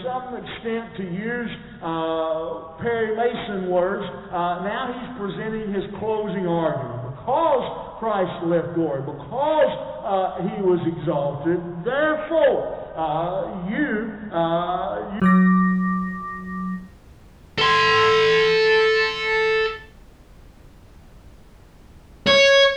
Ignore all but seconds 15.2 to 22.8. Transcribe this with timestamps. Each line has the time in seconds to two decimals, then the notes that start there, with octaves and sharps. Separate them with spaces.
15.22 F#3 D6 A#6
17.58 A4 C6
22.27 C#5